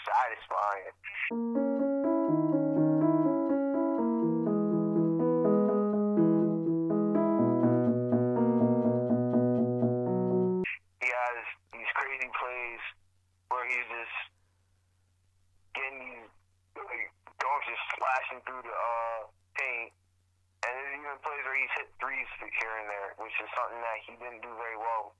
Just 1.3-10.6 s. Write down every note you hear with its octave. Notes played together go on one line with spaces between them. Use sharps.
A#3
C#4
C#4
E4
D#3
C#4
D#3
E4
C#4
C#4
E4
A#3
E3
G#3
E3
E3
B3
G#3
G#3
G#3
E3
E3
E3
G#3
E4
B2
B2
B2
B2
A#3
B2
B2
B2
B2
B2
B2
F#3
F#3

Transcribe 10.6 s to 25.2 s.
He has these crazy plays where he's just getting these like, dunks just flashing through the uh, paint. And there's even plays where he's hit threes here and there, which is something that he didn't do very well